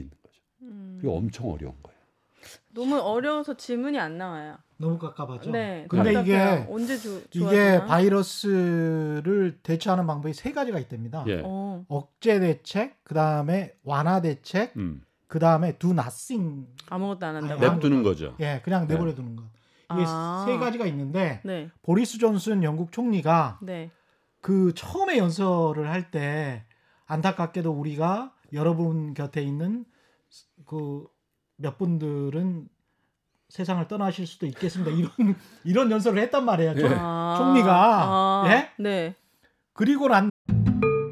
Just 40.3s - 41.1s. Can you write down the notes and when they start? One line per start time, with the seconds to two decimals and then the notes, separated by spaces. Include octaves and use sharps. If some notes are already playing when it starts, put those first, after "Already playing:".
40.49 A1 G#3
40.66 G#3 B3
40.83 C#3 A4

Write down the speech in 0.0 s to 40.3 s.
있는 거죠. 음. 그게 엄청 어려운 거예요. 너무 어려워서 질문이 안 나와요. 너무 깝깝하죠. 네. 근데. 이게 언제 주, 이게? 바이러스를 대처하는 방법이 세 가지가 있답니다. 예. 어. 억제 대책, 그 다음에 완화 대책, 음. 그 다음에 do nothing. 아무것도 안 한다고. 네. 냅두는 거죠. 예, 그냥 네. 내버려 두는 것. 이게 아. 세 가지가 있는데 네. 보리스 존슨 영국 총리가 네. 그 처음에 연설을 할때 안타깝게도 우리가 여러분 곁에 있는 그몇 분들은 세상을 떠나실 수도 있겠습니다. 이런 이런 연설을 했단 말이에요. 총- 아. 총리가, 아. 예? 네. 그리고 난